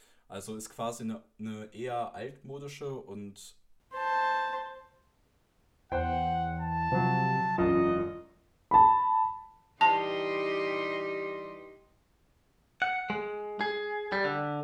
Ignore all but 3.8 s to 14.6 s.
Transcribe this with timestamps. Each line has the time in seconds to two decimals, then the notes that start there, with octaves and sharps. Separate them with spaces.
3.93 C5 A5
5.92 E2 C5 F#5 G5
6.59 A5
6.92 C3 F3 F#3
7.58 E1 F#2 F4 D#5
8.71 A5 B5
9.81 E3 G3 D#4 G4 A5 C6
12.82 F#5
13.10 G#3
13.61 G#4
14.12 G3
14.24 D3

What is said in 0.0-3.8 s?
Also ist quasi eine, eine eher altmodische und